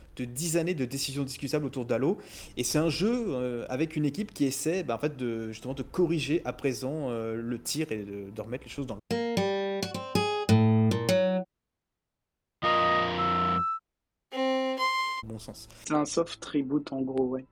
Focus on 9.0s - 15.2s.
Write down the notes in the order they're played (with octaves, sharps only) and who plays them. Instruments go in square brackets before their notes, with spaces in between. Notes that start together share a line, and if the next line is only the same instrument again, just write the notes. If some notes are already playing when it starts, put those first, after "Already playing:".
[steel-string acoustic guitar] A#3
G3
F#4
C4
G#4
A2
A#2
F#3
[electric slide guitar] F2 F4 A#4 [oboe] D#5
[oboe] E6
[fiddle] C4
C6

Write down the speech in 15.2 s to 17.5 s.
bon sens. C'est un soft reboot en gros, ouais.